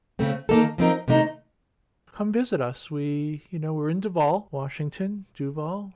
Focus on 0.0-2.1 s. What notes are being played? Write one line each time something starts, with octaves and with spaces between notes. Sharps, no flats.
C#3 A3 C4
D#3 A#3 D#4 A4
F3 C4 D#4 A#4
C3 D#3 A3 D#4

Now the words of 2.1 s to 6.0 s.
Come visit us. We, you know, we're in Duvall, Washington, Duvall.